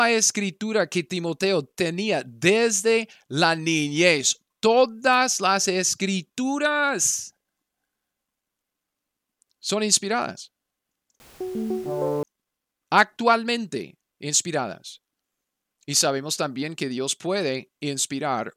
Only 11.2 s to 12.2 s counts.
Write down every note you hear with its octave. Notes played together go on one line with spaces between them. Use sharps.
F#4
A3
F#4
D3 F#4
C5